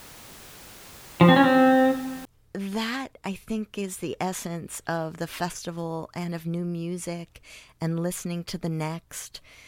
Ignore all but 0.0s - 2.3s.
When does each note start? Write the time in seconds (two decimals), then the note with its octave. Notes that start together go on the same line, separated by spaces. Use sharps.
1.21 F3
1.29 C4
1.36 C#4
1.44 C4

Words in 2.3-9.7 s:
that I think is the essence of the festival and of new music and listening to the next